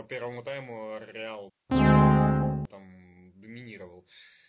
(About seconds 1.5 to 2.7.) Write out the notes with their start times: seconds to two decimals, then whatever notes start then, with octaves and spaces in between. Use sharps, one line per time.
1.71 D2 G#3 C4